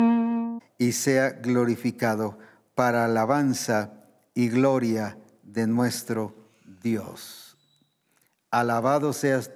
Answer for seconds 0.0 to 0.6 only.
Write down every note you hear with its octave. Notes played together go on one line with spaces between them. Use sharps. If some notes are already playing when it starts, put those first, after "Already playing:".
Already playing: A#3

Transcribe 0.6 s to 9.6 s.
y sea glorificado para alabanza y gloria de nuestro Dios. Alabado seas